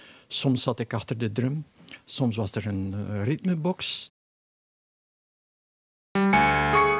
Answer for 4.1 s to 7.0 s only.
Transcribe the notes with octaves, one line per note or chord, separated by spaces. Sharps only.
G3
D2 G#5 C#7
G#4 C#6 C#7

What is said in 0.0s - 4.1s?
Soms zat ik achter de drum. Soms was er een eh, ritmebox.